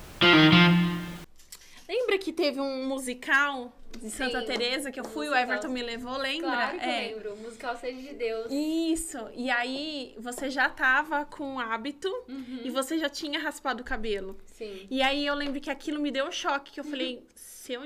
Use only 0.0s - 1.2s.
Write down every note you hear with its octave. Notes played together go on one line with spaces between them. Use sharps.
F3
D#3
F3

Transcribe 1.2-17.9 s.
Lembra que teve um musical de Santa Sim, Teresa que eu fui, o. Everton me levou, lembra? Claro que É. eu lembro. Musical Seja de Deus. Isso, e aí você já tava com hábito e você já tinha raspado o cabelo. Sim. E aí eu lembro que aquilo me deu um choque, que eu falei, se eu